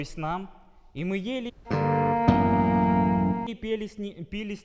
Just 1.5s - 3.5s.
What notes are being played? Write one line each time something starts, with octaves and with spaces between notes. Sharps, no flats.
G2 D3 A#3
A1 F#2 B3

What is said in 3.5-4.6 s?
и пели с ним, пили с